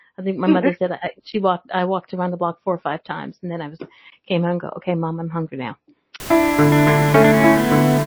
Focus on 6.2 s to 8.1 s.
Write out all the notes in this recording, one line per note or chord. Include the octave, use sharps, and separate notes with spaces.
D4 E4
D3
D4
D3
A3 C#4
D4
C#4
E4
B3
D3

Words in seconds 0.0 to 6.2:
I think my mother said I, she walked. I walked around the block four or five times, and then I was came home and go, okay, mom, I'm hungry now.